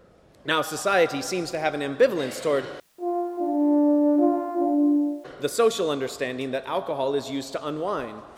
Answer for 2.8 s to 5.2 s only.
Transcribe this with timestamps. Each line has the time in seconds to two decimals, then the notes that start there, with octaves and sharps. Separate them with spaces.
3.00 F4
3.40 D4
4.18 F4
4.58 D4